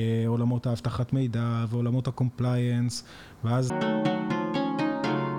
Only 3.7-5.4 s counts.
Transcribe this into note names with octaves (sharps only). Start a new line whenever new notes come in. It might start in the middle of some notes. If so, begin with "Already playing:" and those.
Already playing: D#3 F#3 A#3 F#4
A3 A4
F#3 F#4
F3 F4
C#4 C#5
D#4 D#5
C#3 F#3 A3 F4 F5